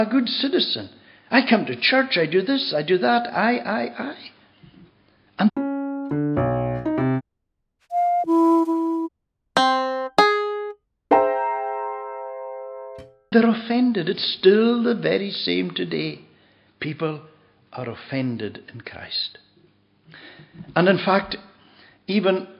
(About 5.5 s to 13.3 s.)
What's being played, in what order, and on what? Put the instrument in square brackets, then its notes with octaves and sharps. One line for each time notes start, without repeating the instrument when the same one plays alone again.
[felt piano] C#4
D3
B1
D#4
C3
[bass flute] F5
E4
E4
[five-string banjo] C4
G#4
[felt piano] G#4 C5 E5 G5 A#5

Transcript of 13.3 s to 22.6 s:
they're offended. It's still the very same today. People are offended in Christ. And in fact, even